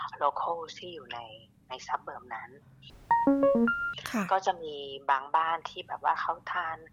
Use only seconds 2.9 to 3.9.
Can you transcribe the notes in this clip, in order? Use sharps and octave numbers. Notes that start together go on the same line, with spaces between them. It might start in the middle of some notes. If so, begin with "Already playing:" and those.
A#5
C#4
C#5
A#3
F6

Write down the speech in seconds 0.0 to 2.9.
local ที่อยู่ใน ใน suburb นั้น